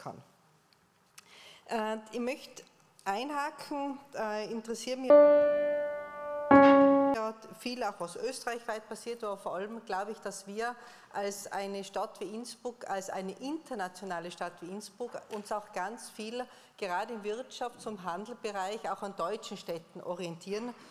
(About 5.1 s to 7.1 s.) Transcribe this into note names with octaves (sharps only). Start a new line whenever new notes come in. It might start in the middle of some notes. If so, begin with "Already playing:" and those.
Already playing: D4
C#4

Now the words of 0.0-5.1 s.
kann. Äh, ich möchte einhaken, äh, interessiert mich